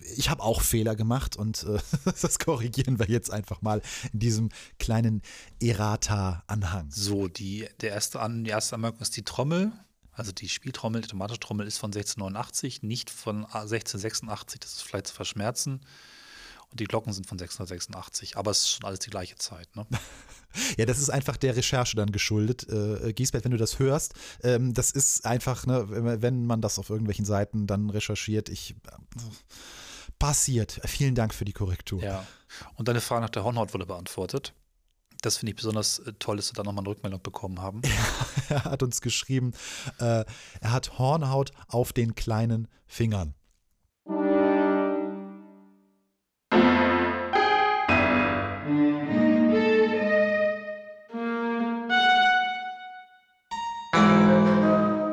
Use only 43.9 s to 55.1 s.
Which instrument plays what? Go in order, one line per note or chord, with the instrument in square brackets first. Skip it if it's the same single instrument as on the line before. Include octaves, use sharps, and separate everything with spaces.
[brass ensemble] G3 D4 D#4
[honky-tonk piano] F2 F3 A3 B3
G#4 G5
G1 E2 E5 D#7
[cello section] D3 D4
A#2 G#3 A#3 D#4
G#3 A4
D#5
[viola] A#3
F#5
[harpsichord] A#5
[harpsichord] B1 G#2 D5 [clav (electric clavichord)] E3 [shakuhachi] C5
[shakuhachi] C5
D#4